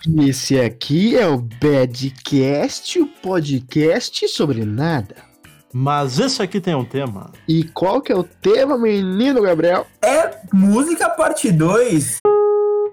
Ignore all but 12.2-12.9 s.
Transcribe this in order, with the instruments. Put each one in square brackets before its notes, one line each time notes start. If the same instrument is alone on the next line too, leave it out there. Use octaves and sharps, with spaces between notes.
[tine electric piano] G#4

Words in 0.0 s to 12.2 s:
E esse aqui é o Badcast, o podcast sobre nada. Mas esse aqui tem um tema. E qual que é o tema, menino Gabriel? É música parte 2.